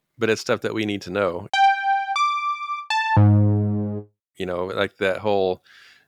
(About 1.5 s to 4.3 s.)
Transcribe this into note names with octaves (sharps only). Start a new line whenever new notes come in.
G5
D6
A5
G#2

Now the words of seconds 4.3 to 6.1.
You know, like that whole,